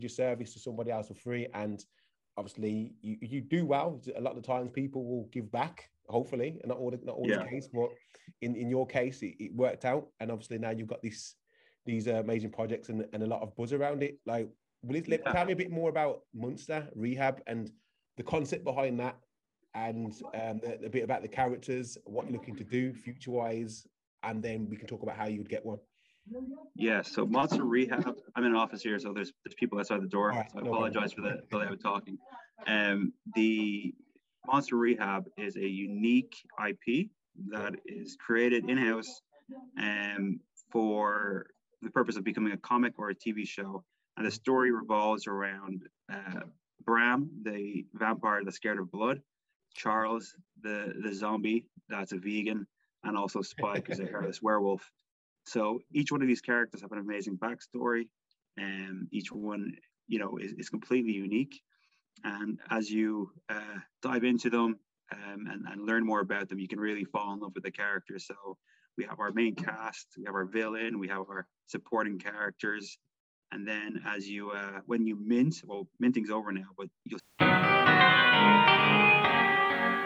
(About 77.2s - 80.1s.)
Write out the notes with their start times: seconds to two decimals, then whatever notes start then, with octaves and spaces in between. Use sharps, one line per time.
77.41 D#3 F#3 B3
77.64 G4
77.86 D#3 F#3 B3 F#4
78.01 C5
78.10 B4
78.33 D3 F3 G#3 B3 A#4
78.68 G4
78.78 D3 F3 G#3 B3 G#4
79.24 F#3 A#3 C#4 G4
79.70 F#3 A#3 C#4